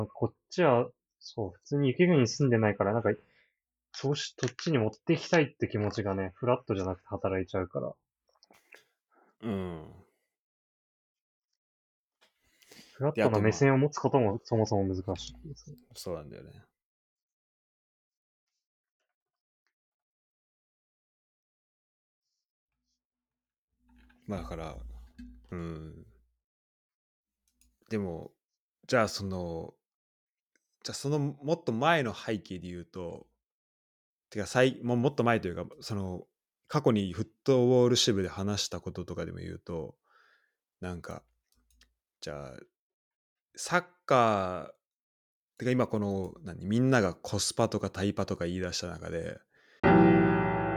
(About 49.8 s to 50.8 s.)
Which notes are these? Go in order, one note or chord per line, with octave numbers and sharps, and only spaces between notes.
B1 A2 E3 G4